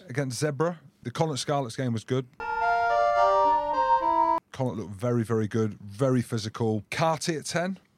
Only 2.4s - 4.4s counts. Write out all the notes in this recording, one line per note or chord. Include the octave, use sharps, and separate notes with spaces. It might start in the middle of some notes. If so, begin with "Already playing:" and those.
Already playing: A#4 A5
F5
D5
G4 A#5
D4
C5
E4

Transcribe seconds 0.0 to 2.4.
ag- against Zebre. The Connacht Scarlets game was good.